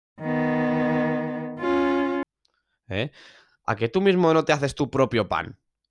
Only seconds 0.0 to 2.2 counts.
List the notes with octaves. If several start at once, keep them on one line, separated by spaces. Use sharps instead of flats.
D#3 B3
C#4 F4